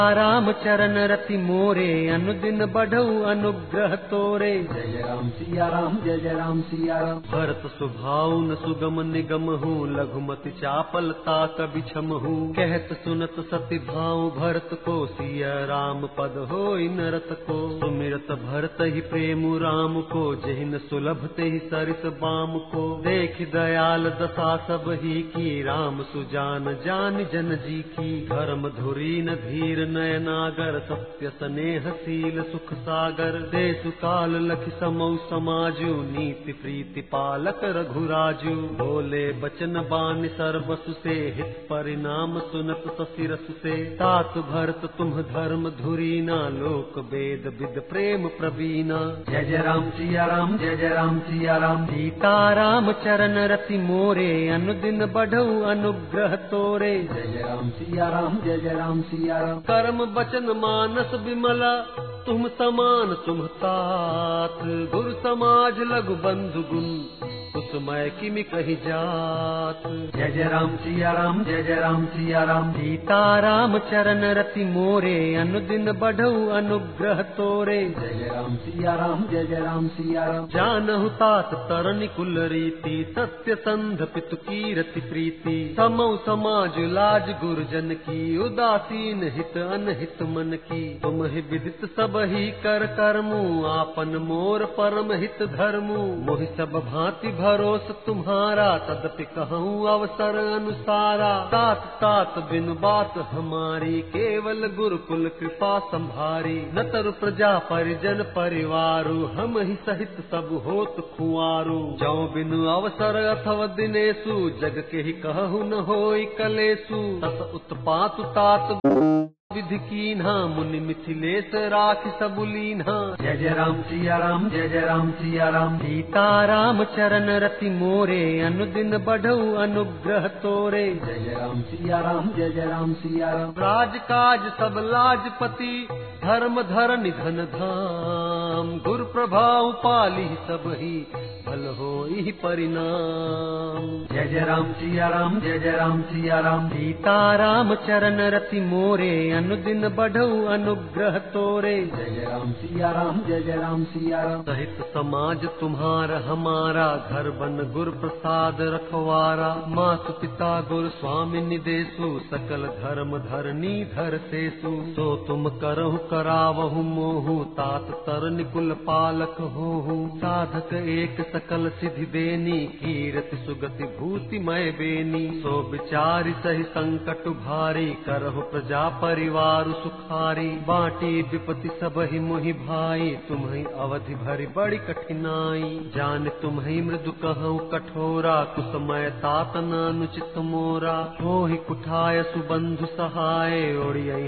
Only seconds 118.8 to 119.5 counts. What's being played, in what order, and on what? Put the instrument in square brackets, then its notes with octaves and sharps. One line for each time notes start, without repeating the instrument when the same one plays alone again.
[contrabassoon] C#3
G2
C3
D#3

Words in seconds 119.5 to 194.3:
विधि कीन्हा मुनि मिथिलेश राखि सबुलीन्हा जय जय राम सिया राम जय जय राम सिया राम। सीता राम चरण रति मोरे अनुदिन बढ़ऊ अनुग्रह तोरे। जय राम सिया राम जय जय राम सिया राम। राज काज सब लाजपति धर्म धर निधन धाम। गुर प्रभाव पाली सब ही भल हो परिणाम। जय जय राम सिया राम जय जय राम सिया राम सीता राम चरण रति मोरे अनुदिन बढ़ऊ अनुग्रह तोरे। जय जय राम सिया राम जय जय राम सिया राम सहित समाज तुम्हारा हमारा घर बन गुर प्रसाद रखवारा। मात पिता गुरु स्वामी निदेशु सकल धर्म धरनी धर सेसु। तो तुम करहु करावहु मोहु तात तर निकुल पालक होहु। साधक एक सकल सिद्धि देनी कीरति सुगति भूति मय बेनी। सो विचारि सही संकट भारी करहु प्रजा परिवार सुखारी। बाटी विपति सब ही मुहि भाई तुम्हि अवधि भरी बड़ी कठिनाई। जान तुम्हि मृदु कहूँ कठोरा कुसमय तात न अनुचित मोरा। हो ही कुठाय सुबंधु सहाय ओड़ियई